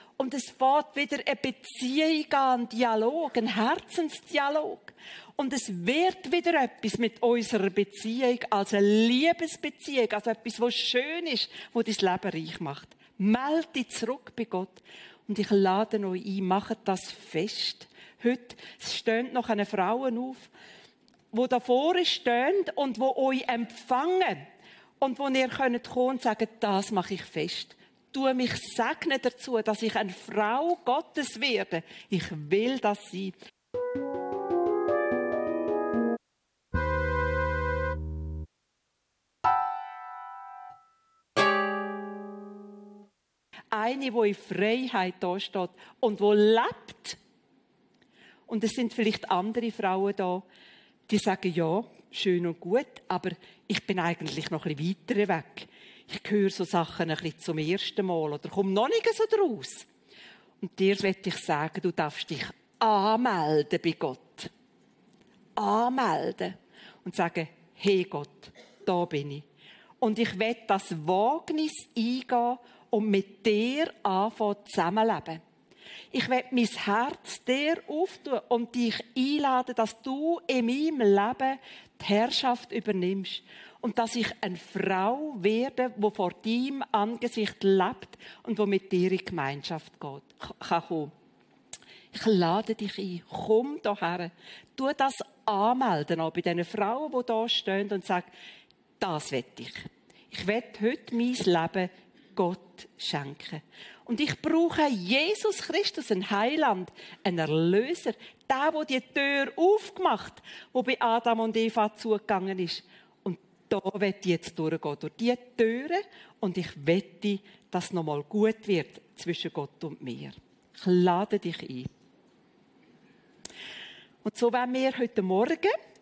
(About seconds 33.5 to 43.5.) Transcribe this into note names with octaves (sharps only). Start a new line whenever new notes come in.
B4
C#4
F#4
G4
F4
G#4
D5
B3
D#5
E4
G#4
A#3
D#2 B4 C5
F#5 G5 A5 B5 E6
G#3 G4 C#5 D5